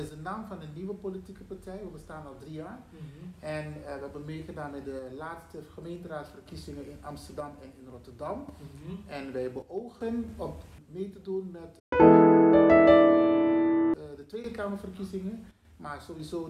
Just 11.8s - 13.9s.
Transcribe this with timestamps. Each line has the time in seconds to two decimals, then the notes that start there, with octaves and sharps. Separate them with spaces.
11.92 B4
12.00 E3 G#3 B3 E4 A4
12.53 D5
12.70 E5
12.87 D5